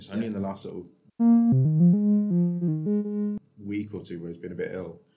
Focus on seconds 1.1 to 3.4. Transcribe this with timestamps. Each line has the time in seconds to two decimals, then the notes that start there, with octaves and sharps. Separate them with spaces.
1.19 A#3
1.52 C3
1.65 D#3
1.80 F3
1.93 G#3
2.31 F3
2.61 F3
2.68 D#3
2.86 G#3
3.04 G#3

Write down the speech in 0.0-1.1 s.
It's only Yeah. in the last sort of